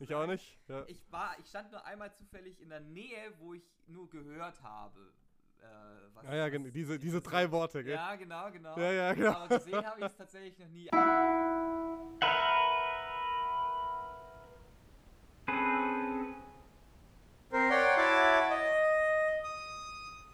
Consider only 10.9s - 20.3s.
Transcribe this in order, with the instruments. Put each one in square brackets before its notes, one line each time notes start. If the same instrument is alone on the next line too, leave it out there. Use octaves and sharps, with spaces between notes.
[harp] E4 F#5
[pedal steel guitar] A#4 B4 E5 F#5
C4 C#4 G#4 A4 B4
[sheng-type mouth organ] C4 A#4 C5
C#5 D5 F#5 G5 C6
E4 F#4 C#5 E5 A5 D6
D#5
D#6